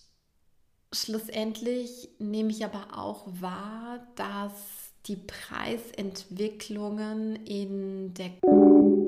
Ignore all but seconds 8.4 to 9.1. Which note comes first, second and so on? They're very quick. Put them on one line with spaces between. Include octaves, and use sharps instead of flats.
F#4 D4 G#3 G4